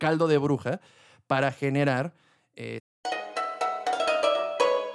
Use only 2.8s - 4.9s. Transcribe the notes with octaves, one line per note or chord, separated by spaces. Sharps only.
F#5
G#3 D#5 F5
G#3 E5 F#5
G#3 E5 F#5
C#3 F#5
F5
E5
C#3 D#5 F5
D5 E5
F#3
G#3 B4 C#5